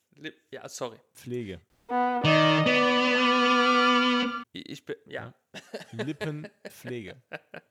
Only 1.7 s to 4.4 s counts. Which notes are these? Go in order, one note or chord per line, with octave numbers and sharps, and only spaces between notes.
B3
D#3 D5 D#5
B3 D5
D6 F6